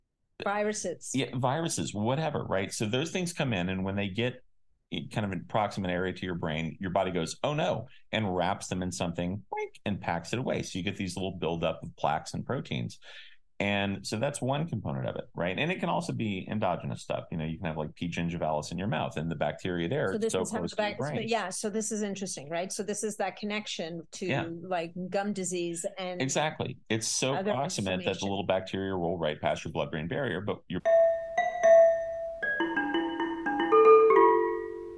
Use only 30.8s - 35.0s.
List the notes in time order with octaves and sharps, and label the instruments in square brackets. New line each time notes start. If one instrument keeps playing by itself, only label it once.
[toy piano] E5
F5
E5
D5
E4
D4
E4
E4
D4
E4
A4
A4
G4
F4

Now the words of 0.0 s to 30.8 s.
viruses. Yeah, viruses, whatever, right? So those things come in and when they get kind of an proximate area to your brain, your body goes, oh no, and wraps them in something and packs it away. So you get these little buildup of plaques and proteins. And so that's one component of it, right? And it can also be endogenous stuff. You know, you can have like P. gingivalis in your mouth and the bacteria there. So this so is how the back, yeah. So this is interesting, right? So this is that connection to yeah. like gum disease and exactly. It's so proximate that the little bacteria roll right past your blood-brain barrier, but your